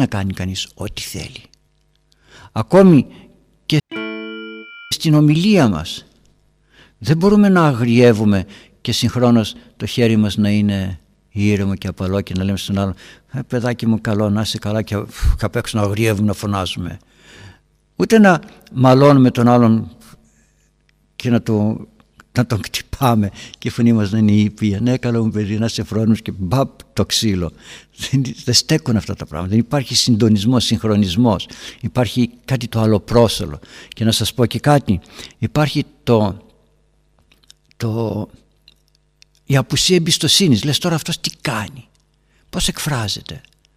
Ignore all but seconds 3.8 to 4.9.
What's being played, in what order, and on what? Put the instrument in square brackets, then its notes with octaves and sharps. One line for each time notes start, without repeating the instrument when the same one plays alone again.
[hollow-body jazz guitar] A3 E4 [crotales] F6 D7 F#7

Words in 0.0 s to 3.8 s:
να κάνει κανείς ό,τι θέλει. Ακόμη και